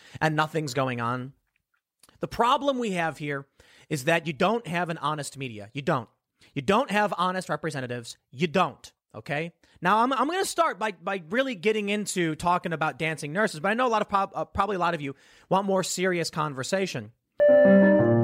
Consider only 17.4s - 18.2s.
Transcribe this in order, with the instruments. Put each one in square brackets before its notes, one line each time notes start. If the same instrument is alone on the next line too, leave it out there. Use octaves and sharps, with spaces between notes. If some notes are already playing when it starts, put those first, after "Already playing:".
Already playing: [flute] D5
[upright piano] C4
G3
D#4
A#2